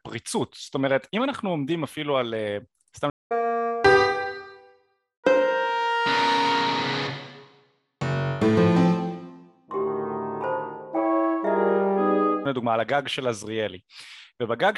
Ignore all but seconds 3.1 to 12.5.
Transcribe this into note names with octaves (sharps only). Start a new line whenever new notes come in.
A#3
B3 G4
A#4 C5
C#3 B3
F#1
A2 A3
F3
C4
D2 A2 D#3 G4 C6
C5 A5 B5
E4 A4 C#5 G5
G3 F4 G#4 A#4 D#5 E5
B3 D#4 G#4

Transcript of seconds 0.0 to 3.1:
פריצות. זאת אומרת אם אנחנו עומדים אפילו על, אה, סתם